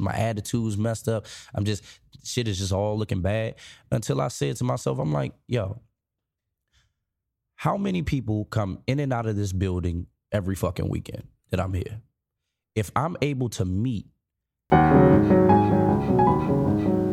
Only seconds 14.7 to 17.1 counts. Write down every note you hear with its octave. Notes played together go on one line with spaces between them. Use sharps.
D#2 F#5
C#3 F#3
G#2
F#3
G#2 G#5
D#3 F#3
C#2
B2 F#3
G#5
D#2 B5
C#3 F#3
G#2
F#3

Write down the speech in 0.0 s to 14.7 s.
My attitude's messed up. I'm just shit is just all looking bad. Until I said to myself, I'm like, yo, how many people come in and out of this building every fucking weekend that I'm here? If I'm able to meet